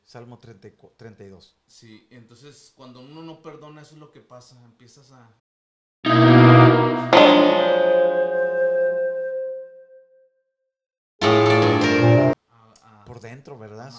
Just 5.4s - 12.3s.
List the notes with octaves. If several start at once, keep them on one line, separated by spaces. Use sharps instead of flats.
B2 A#3 D#4 E4
F3 F#3 G#3 D4
C5
A2 A3 F4 G#4
A4 D5
G2
A#4 C5
A#2
C3